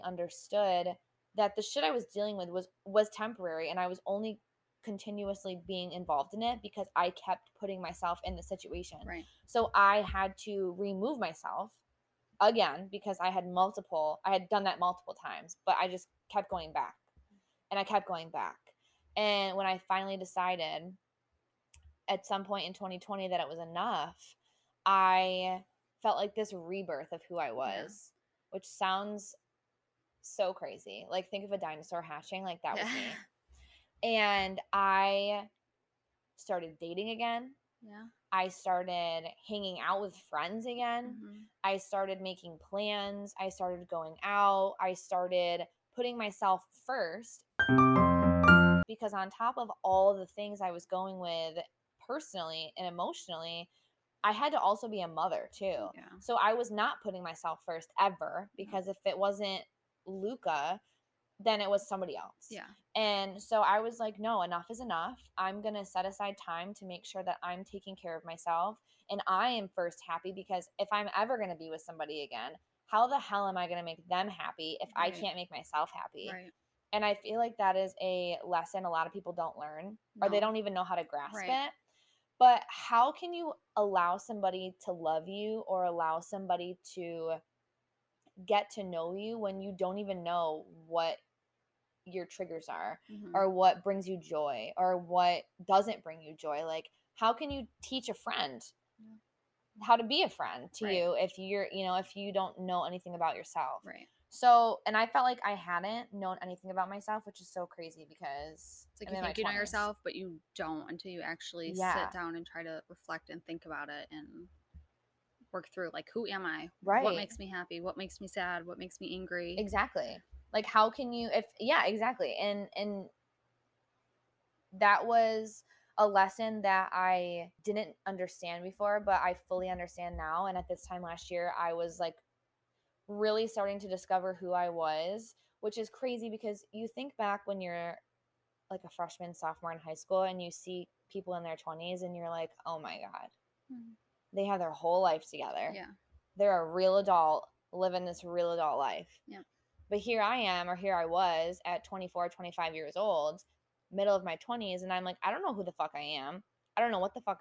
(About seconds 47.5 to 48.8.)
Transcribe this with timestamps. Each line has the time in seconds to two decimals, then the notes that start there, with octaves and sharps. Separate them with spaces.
47.59 G6
47.69 C3
47.78 D6
47.96 F2 C6
48.22 F2
48.43 D6
48.48 F3 F6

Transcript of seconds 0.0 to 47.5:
understood that the shit i was dealing with was was temporary and i was only continuously being involved in it because i kept putting myself in the situation Right. so I had to remove myself again because I had multiple, I had done that multiple times, but I just kept going back and I kept going back. And when I finally decided at some point in 2020 that it was enough, I felt like this rebirth of who I was, which sounds so crazy. Like, think of a dinosaur hatching, like that was me. And I started dating again. Yeah. I started hanging out with friends again. Mhm. I started making plans. I started going out. I started putting myself first